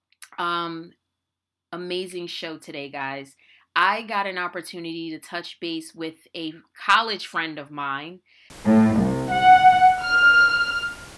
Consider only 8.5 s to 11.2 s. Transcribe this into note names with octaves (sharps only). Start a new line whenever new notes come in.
A2
C2
F#5
F6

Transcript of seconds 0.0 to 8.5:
um, amazing show today, guys. I got an opportunity to touch base with a college friend of mine